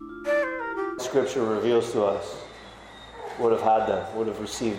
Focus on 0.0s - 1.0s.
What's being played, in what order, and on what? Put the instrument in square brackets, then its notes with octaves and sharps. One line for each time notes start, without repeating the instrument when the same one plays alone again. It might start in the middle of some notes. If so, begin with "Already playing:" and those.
Already playing: [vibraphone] A3 D4 E4
F4
[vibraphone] E4 [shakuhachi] D5
[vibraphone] E4 [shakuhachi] C5
[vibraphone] G4 [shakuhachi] A#4
[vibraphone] F4
[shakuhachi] G4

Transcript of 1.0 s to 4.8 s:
Scripture reveals to us would have had them, would have received